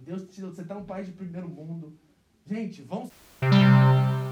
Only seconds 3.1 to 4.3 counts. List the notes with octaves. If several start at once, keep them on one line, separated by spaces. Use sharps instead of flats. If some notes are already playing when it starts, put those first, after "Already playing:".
C3
G3
C3